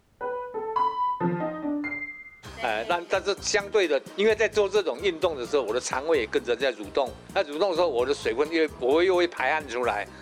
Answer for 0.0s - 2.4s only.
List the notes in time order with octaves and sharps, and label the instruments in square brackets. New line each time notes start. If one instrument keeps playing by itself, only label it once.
[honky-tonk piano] B4
A4
B5
F3
D#4
D4
C7